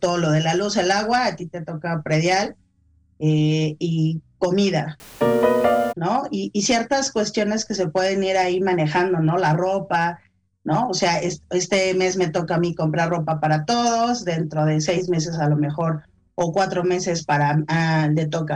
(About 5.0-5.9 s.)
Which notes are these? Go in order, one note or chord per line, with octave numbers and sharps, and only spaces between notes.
B2 A#3 A#4 D5
B4 D#5
D5 F5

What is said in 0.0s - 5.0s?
todo lo de la luz, el agua, a ti te toca predial eh, y comida,